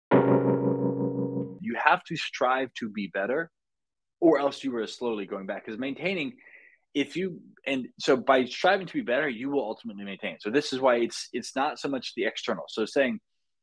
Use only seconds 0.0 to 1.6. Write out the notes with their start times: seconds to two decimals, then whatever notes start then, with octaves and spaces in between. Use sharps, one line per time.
0.11 C3 F#3 G#3 C#4 A#4 B4